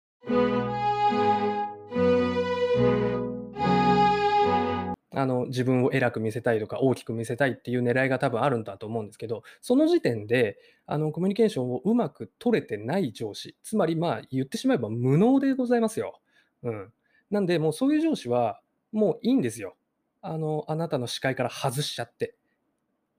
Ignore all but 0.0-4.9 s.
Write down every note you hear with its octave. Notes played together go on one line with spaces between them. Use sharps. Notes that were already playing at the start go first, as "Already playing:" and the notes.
B1 B2 G#3 B3 B4
G#4
G#2 G#3 B3
F#2 F#3 B3 B4
B1 B2 G#3 B3
D#2 C#3 F#3 B3 G#4
F#2 F#3 B3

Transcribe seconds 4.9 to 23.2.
あの、自分を偉く見せたいとか大きく見せたいっていう狙いが多分あるんだと思うんですけど、その時点で、あの、コミュニケーションをうまく取れてない上司、つまりまあ言ってしまえば無能でございますよ。うん。なんで、もうそういう上司は、もういいんですよ。あの、あなたの視界から外しちゃって。